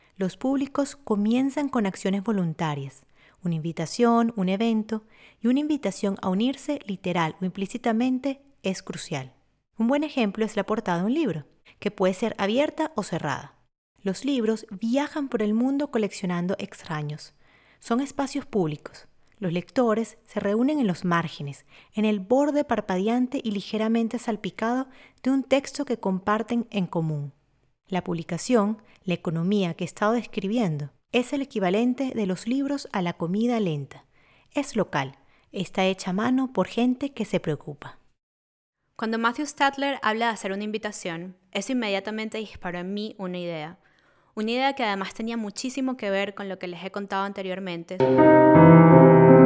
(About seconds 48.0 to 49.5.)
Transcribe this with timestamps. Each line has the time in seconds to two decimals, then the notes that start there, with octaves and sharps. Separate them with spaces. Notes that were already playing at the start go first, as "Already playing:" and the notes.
Already playing: C3
48.18 D#4
48.55 E3
48.91 C3
49.28 C4